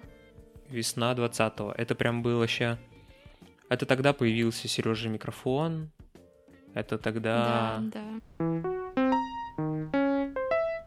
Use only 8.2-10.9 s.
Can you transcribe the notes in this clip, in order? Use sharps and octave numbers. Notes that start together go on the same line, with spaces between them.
E3
F#4
C4
A#5
D#3
C#4
C5
E5